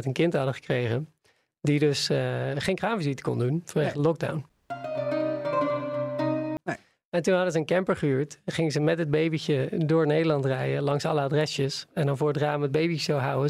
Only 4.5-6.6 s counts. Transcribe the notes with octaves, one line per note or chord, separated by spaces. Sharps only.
C3 F5
D#5
C3 D5
D#4 D#5
G3
D#3 D5
C5
D4 D5
C3
C3
C3 D#4 D#5